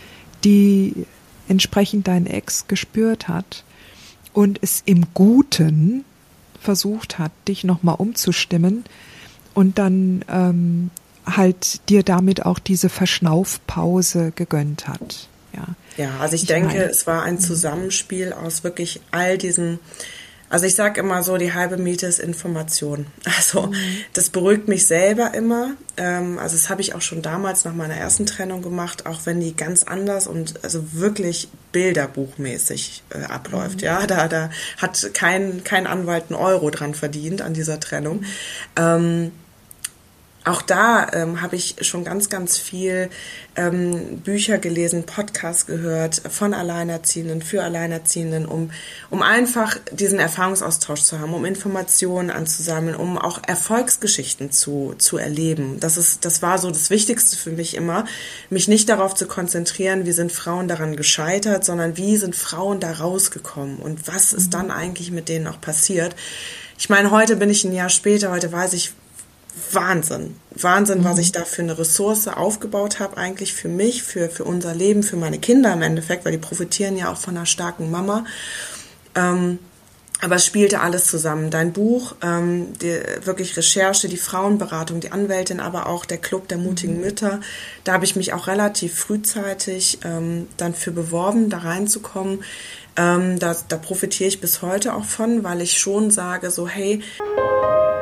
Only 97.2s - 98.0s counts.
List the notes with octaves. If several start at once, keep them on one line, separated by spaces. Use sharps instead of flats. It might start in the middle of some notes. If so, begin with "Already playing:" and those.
Already playing: G#4
C5
D#5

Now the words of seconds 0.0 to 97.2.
die entsprechend dein Ex gespürt hat und es im Guten versucht hat, dich nochmal umzustimmen und dann ähm, halt dir damit auch diese Verschnaufpause gegönnt hat. Ja, ja also ich, ich denke, meine, es war ein mhm. Zusammenspiel aus wirklich all diesen also ich sage immer so, die halbe Miete ist Information. Also mhm. das beruhigt mich selber immer. Ähm, also das habe ich auch schon damals nach meiner ersten Trennung gemacht, auch wenn die ganz anders und also wirklich bilderbuchmäßig äh, abläuft. Mhm. Ja, da, da hat kein, kein Anwalt einen Euro dran verdient an dieser Trennung. Auch da ähm, habe ich schon ganz, ganz viel ähm, Bücher gelesen, Podcasts gehört von Alleinerziehenden, für Alleinerziehenden, um, um einfach diesen Erfahrungsaustausch zu haben, um Informationen anzusammeln, um auch Erfolgsgeschichten zu, zu erleben. Das, ist, das war so das Wichtigste für mich immer, mich nicht darauf zu konzentrieren, wie sind Frauen daran gescheitert, sondern wie sind Frauen da rausgekommen und was ist mhm. dann eigentlich mit denen auch passiert. Ich meine, heute bin ich ein Jahr später, heute weiß ich, Wahnsinn. Wahnsinn, mhm. was ich da für eine Ressource aufgebaut habe, eigentlich für mich, für, für unser Leben, für meine Kinder im Endeffekt, weil die profitieren ja auch von einer starken Mama. Ähm, aber es spielte alles zusammen. Dein Buch, ähm, die, wirklich Recherche, die Frauenberatung, die Anwältin, aber auch der Club der mutigen mhm. Mütter. Da habe ich mich auch relativ frühzeitig ähm, dann für beworben, da reinzukommen. Ähm, da, da profitiere ich bis heute auch von, weil ich schon sage, so, hey,